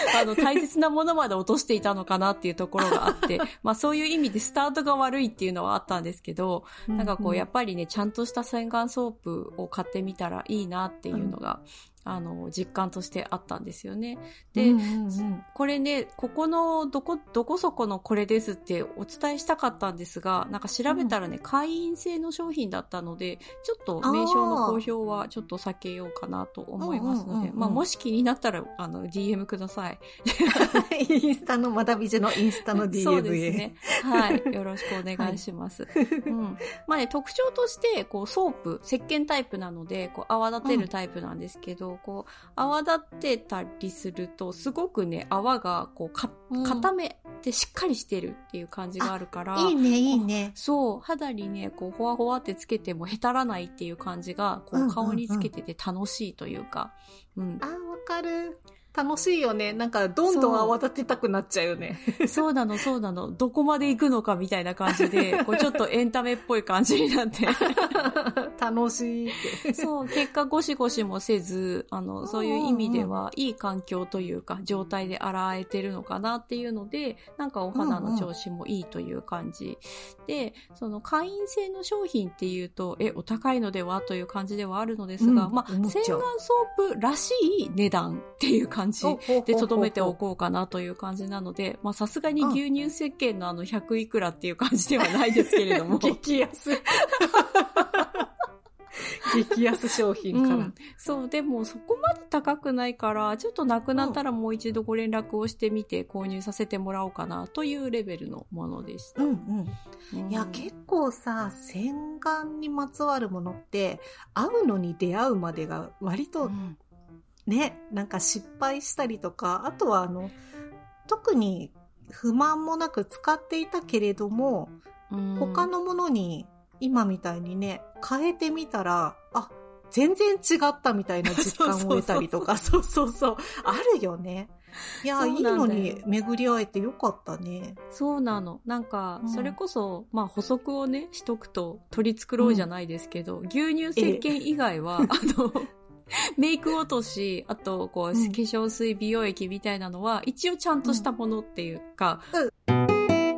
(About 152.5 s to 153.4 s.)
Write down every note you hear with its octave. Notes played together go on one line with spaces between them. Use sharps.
B2
G#4
E4